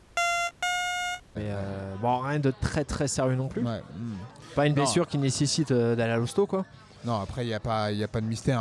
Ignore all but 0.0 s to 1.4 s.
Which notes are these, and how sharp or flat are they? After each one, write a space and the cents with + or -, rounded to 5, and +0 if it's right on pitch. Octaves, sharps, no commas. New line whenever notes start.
F5 -20
F5 +45